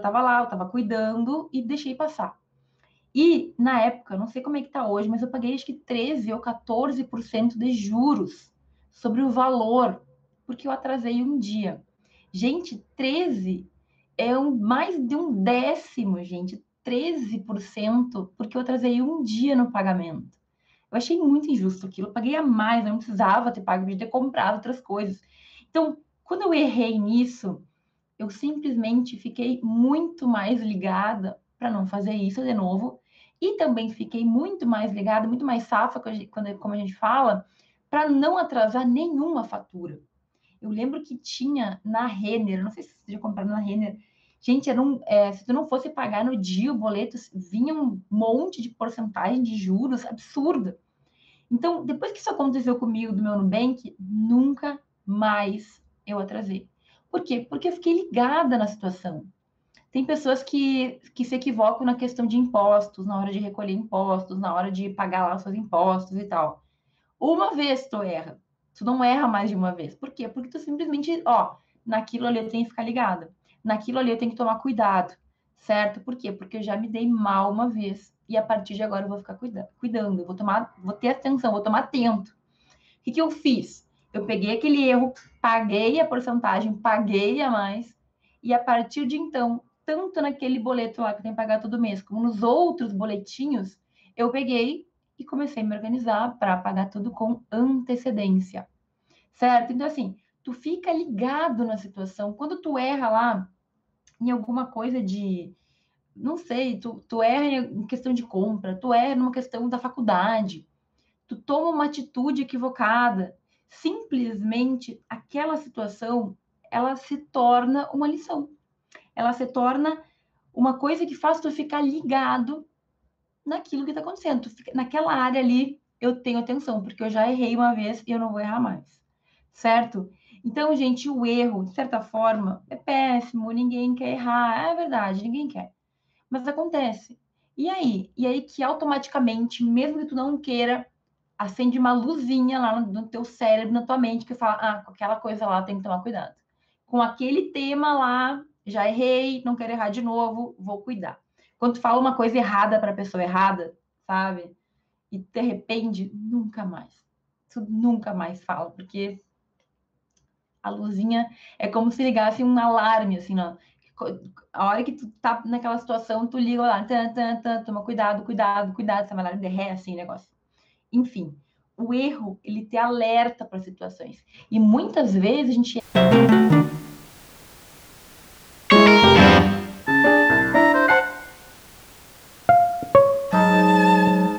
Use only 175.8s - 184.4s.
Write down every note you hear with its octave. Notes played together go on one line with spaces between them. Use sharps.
C2 F#3 C5 E5
C3 A3 A#3 C4 A#4
A3 F#4
D#3 D4
G#3 E4 C#5
A#4
F1 G4
E2 G2 F3 C4 F7
C#3 A5
D4 G#4
C2
D4 E4 A#5
C5
C5 F#5 A5 C7
F5
C#5
G#2 F#3 D#4 A5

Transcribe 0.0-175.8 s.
estava lá, eu estava cuidando e deixei passar. E, na época, não sei como é que tá hoje, mas eu paguei acho que 13 ou 14% de juros sobre o valor, porque eu atrasei um dia. Gente, 13 é um, mais de um décimo, gente. 13%, porque eu atrasei um dia no pagamento. Eu achei muito injusto aquilo. Eu paguei a mais, eu não precisava ter pago, de ter comprado outras coisas. Então, quando eu errei nisso, eu simplesmente fiquei muito mais ligada para não fazer isso de novo. E também fiquei muito mais ligada, muito mais safa, quando, como a gente fala, para não atrasar nenhuma fatura. Eu lembro que tinha na Renner, não sei se você já comprou na Renner, gente, é, se tu não fosse pagar no dia o boleto, vinha um monte de porcentagem de juros absurda. Então, depois que isso aconteceu comigo do meu Nubank, nunca mais eu atrasei. Por quê? Porque eu fiquei ligada na situação. Tem pessoas que, que se equivocam na questão de impostos, na hora de recolher impostos, na hora de pagar lá os seus impostos e tal. Uma vez tu erra. Tu não erra mais de uma vez. Por quê? Porque tu simplesmente, ó, naquilo ali eu tenho que ficar ligada. Naquilo ali eu tenho que tomar cuidado. Certo? Por quê? Porque eu já me dei mal uma vez. E a partir de agora eu vou ficar cuida cuidando. vou tomar, vou ter atenção, vou tomar atento. O que, que eu fiz? Eu peguei aquele erro, paguei a porcentagem, paguei a mais. E a partir de então, tanto naquele boleto lá que eu tenho que pagar todo mês, como nos outros boletinhos, eu peguei e comecei a me organizar para pagar tudo com antecedência. Certo? Então, assim, tu fica ligado na situação. Quando tu erra lá em alguma coisa de. Não sei, tu, tu erra em questão de compra, tu erra numa questão da faculdade, tu toma uma atitude equivocada, simplesmente aquela situação ela se torna uma lição. Ela se torna uma coisa que faz tu ficar ligado naquilo que está acontecendo. naquela área ali, eu tenho atenção, porque eu já errei uma vez e eu não vou errar mais. Certo? Então, gente, o erro, de certa forma, é péssimo, ninguém quer errar. É verdade, ninguém quer. Mas acontece. E aí? E aí que automaticamente, mesmo que tu não queira, acende uma luzinha lá no, teu cérebro, na tua mente, que fala, ah, com aquela coisa lá tem que tomar cuidado. Com aquele tema lá, já errei, não quero errar de novo, vou cuidar. Quando tu fala uma coisa errada para a pessoa errada, sabe? E te arrepende, nunca mais. Tu nunca mais fala, porque a luzinha é como se ligasse um alarme, assim, ó. A hora que tu tá naquela situação, tu liga lá, tan, tan, tan, toma cuidado, cuidado, cuidado, essa alarme de ré, assim, negócio. Enfim, o erro, ele te alerta para situações. E muitas vezes a gente